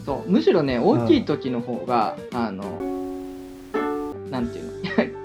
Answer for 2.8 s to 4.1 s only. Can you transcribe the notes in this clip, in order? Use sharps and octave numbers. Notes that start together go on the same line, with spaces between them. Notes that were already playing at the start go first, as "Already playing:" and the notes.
Already playing: C#4 F#4
D4 F#4 A4